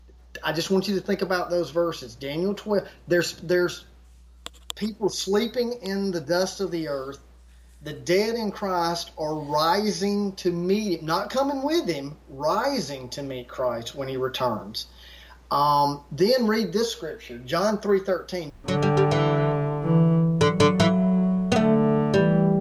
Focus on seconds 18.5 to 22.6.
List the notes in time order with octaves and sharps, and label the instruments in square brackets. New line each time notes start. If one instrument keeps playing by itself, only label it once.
[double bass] D3 [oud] F#3
[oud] G3
G3
E3
[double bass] E3
[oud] D3 [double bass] F#3
[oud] D3
E3
B3
[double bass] D3 [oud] A3
[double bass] E3 [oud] G3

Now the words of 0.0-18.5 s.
I just want you to think about those verses. Daniel 12. There's there's people sleeping in the dust of the earth. The dead in Christ are rising to meet not coming with him, rising to meet Christ when he returns. Um, then read this scripture, John three thirteen.